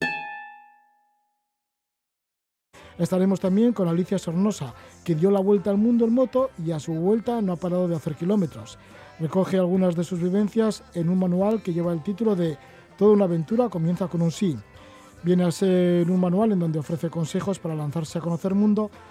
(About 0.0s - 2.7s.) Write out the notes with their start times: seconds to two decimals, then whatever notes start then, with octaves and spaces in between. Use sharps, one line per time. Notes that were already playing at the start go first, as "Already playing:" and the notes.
0.02 G#5 A5